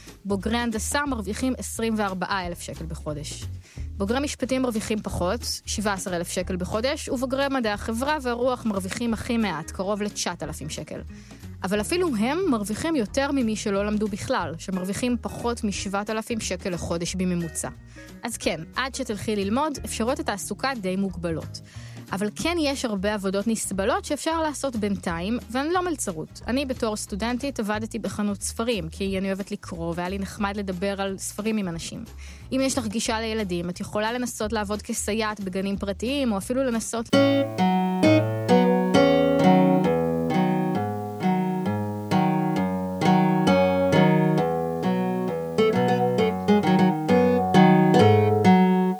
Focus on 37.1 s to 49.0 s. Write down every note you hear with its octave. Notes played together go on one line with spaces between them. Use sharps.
A2 C#4
F#3
A2 D#4
F#3 B3
E2 C#4
D#3 F#3
E2
D#3 F#3
G#2
D#3 F#3
G#2
D#3 F#3
F#2
D#3 F#3
F#2 C#4
D#3 F#3
E2
B2 F#3
E2
A3
B2 F#3
B3
F#2 A3
G#3
D#3 F#3
F#3
F#2 B3
D#3 F#3
B3
G#2 A3
F#3